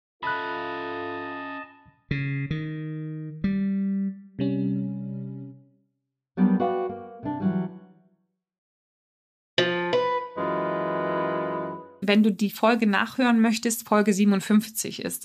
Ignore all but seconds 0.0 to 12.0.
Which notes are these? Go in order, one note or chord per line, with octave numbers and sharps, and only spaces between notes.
C#4 F4 A4 D#5 E5 A5 B5 F#6
C#3
D#3
G3
C3 G3 C#4
F#3 G3 B3 D4 G4 A#4
F#4 B4 D5 F5 G5
A#3
C3 D4
E3 F#3 G3
F3
B4
F#2 E3 G#3 F4 B4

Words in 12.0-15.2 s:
wenn du die Folge nachhören möchtest, Folge 57 ist